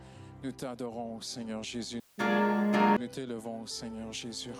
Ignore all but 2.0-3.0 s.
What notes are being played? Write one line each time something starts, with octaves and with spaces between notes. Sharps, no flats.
F#3 G#3 A#3 D4 F4 G#4
F#3 A#3 D4 F4 G#4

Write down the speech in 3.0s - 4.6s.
Nous t'élevons Seigneur Jésus.